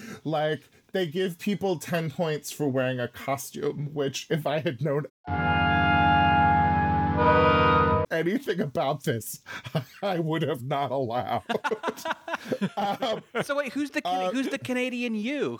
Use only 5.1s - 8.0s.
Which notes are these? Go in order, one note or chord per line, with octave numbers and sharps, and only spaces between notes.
E2 G2 D3 F5 G#5
A#4 B4 D#5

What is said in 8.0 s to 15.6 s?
anything about this, I would have not allowed. um, so wait, who's the Can- who's the Canadian you?